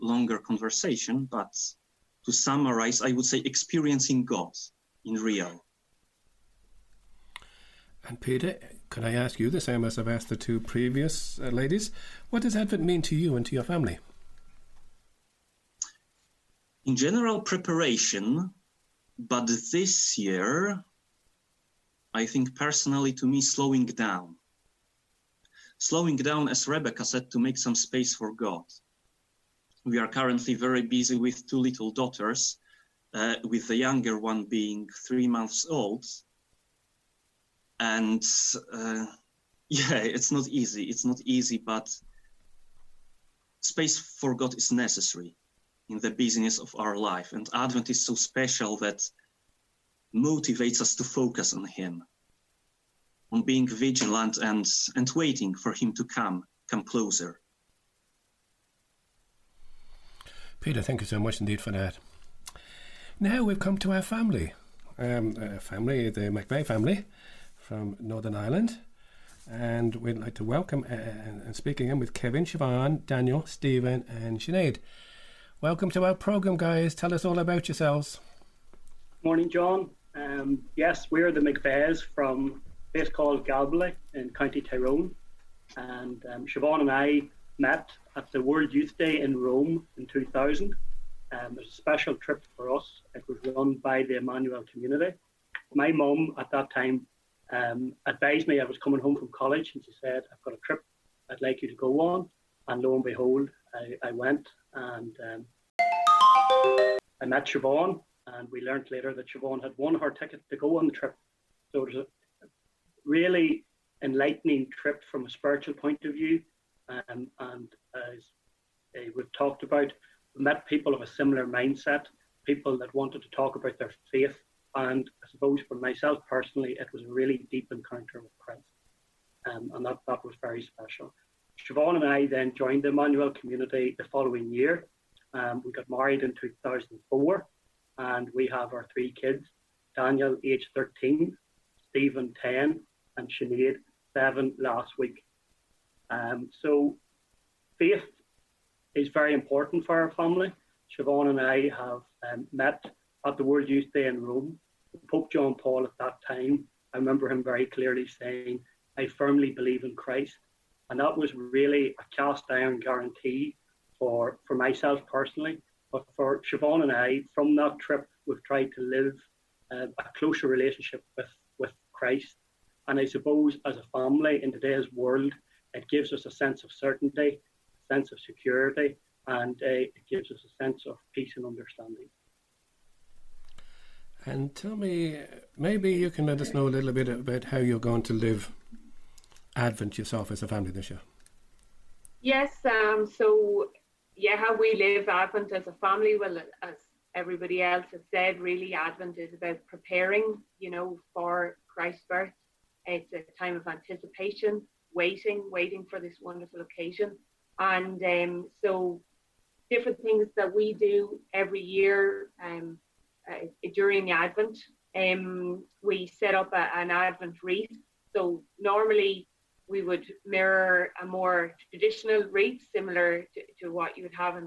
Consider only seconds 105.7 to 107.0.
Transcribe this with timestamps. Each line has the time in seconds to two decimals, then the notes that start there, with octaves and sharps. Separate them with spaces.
105.79 F5
105.92 A5
106.07 D#6
106.21 C6
106.35 G5
106.50 C5
106.64 G4
106.78 D#5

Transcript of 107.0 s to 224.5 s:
I met Siobhan, and we learned later that Siobhan had won her ticket to go on the trip. So it was a really enlightening trip from a spiritual point of view. Um, and as uh, we've talked about, met people of a similar mindset, people that wanted to talk about their faith. And I suppose for myself personally, it was a really deep encounter with Christ. Um, and that, that was very special. Siobhan and I then joined the Emmanuel community the following year. Um, we got married in 2004, and we have our three kids Daniel, age 13, Stephen, 10, and Sinead, 7 last week. Um, so, faith is very important for our family. Siobhan and I have um, met at the World Youth Day in Rome. Pope John Paul at that time, I remember him very clearly saying, I firmly believe in Christ. And that was really a cast iron guarantee for, for myself personally, but for Siobhan and I, from that trip, we've tried to live uh, a closer relationship with, with Christ. And I suppose as a family in today's world, it gives us a sense of certainty, a sense of security, and uh, it gives us a sense of peace and understanding. And tell me, maybe you can let us know a little bit about how you're going to live Advent yourself as a family this year. Yes, um, so yeah, how we live Advent as a family, well, as everybody else has said, really, Advent is about preparing, you know, for Christ's birth. It's a time of anticipation, waiting, waiting for this wonderful occasion. And um, so, different things that we do every year um, uh, during the Advent. Um, we set up a, an Advent wreath. So, normally, we would mirror a more traditional wreath, similar to, to what you would have in